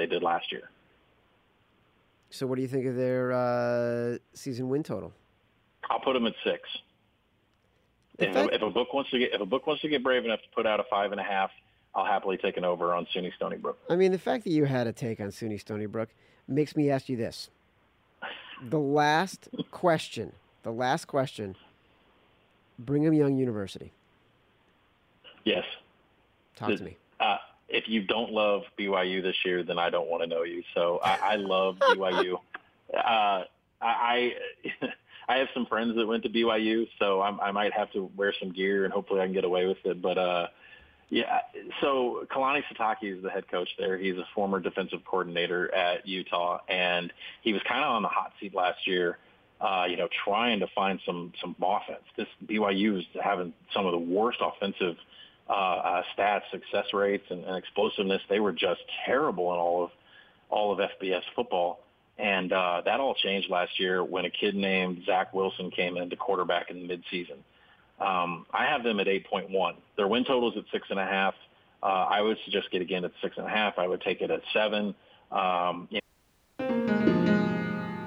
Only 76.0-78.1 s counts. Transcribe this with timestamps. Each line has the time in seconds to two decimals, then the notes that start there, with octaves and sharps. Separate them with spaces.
76.59 C4
76.69 A#3
76.88 G#3
77.00 G#3
77.07 F3
77.26 G#3